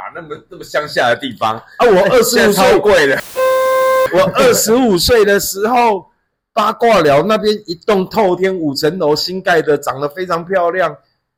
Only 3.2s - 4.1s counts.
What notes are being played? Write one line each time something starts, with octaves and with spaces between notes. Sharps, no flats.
C5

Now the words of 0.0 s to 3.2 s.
那么那么乡下的地方，啊，我二十五 岁，贵的。